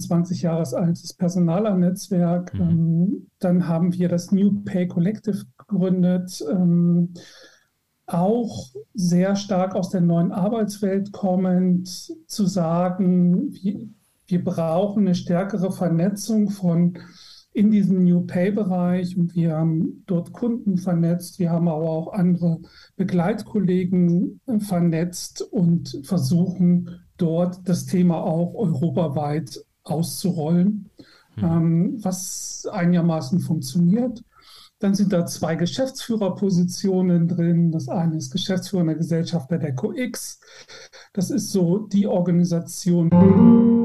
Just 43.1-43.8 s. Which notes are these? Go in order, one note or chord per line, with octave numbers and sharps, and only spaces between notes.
F3
G3
G#3
A#3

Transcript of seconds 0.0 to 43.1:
20 Jahre altes Personalernetzwerk. Mhm. Ähm, dann haben wir das New Pay Collective gegründet. Ähm, auch sehr stark aus der neuen Arbeitswelt kommend, zu sagen, wir, wir brauchen eine stärkere Vernetzung von in diesem New Pay-Bereich und wir haben dort Kunden vernetzt, wir haben aber auch andere Begleitkollegen vernetzt und versuchen dort das Thema auch europaweit auszurollen, mhm. ähm, was einigermaßen funktioniert. Dann sind da zwei Geschäftsführerpositionen drin. Das eine ist Geschäftsführer Gesellschafter der CoX. Das ist so die Organisation,